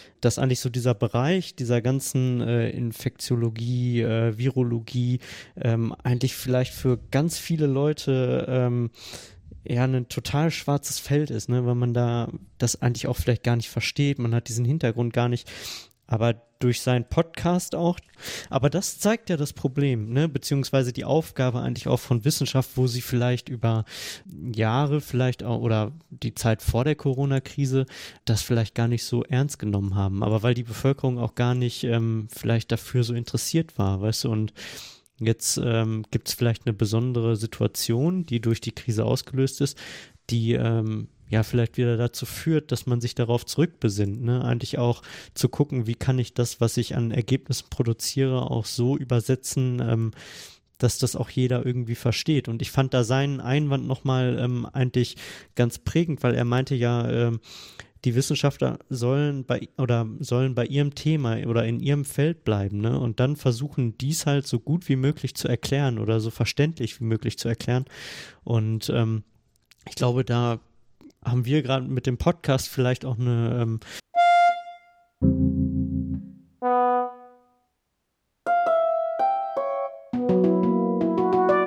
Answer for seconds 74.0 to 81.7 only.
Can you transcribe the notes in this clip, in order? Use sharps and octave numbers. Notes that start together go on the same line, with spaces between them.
F5
E2 C#3 E3 G3 C4
B3
F5
E5
G5
C#5
B3
F#3
E4
A#3
E4
F#4
F#4
D5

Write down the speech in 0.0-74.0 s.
dass eigentlich so dieser Bereich dieser ganzen äh, Infektiologie, äh, Virologie ähm, eigentlich vielleicht für ganz viele Leute ähm, eher ein total schwarzes Feld ist, ne, weil man da das eigentlich auch vielleicht gar nicht versteht, man hat diesen Hintergrund gar nicht, aber durch seinen Podcast auch. Aber das zeigt ja das Problem, ne, beziehungsweise die Aufgabe eigentlich auch von Wissenschaft, wo sie vielleicht über Jahre vielleicht auch oder die Zeit vor der Corona-Krise das vielleicht gar nicht so ernst genommen haben, aber weil die Bevölkerung auch gar nicht ähm, vielleicht dafür so interessiert war, weißt du, und Jetzt ähm, gibt es vielleicht eine besondere Situation, die durch die Krise ausgelöst ist, die ähm, ja vielleicht wieder dazu führt, dass man sich darauf zurückbesinnt. Ne? Eigentlich auch zu gucken, wie kann ich das, was ich an Ergebnissen produziere, auch so übersetzen, ähm, dass das auch jeder irgendwie versteht. Und ich fand da seinen Einwand nochmal ähm, eigentlich ganz prägend, weil er meinte ja, ähm, die Wissenschaftler sollen bei oder sollen bei ihrem Thema oder in ihrem Feld bleiben, ne? Und dann versuchen, dies halt so gut wie möglich zu erklären oder so verständlich wie möglich zu erklären. Und ähm, ich glaube, da haben wir gerade mit dem Podcast vielleicht auch eine ähm,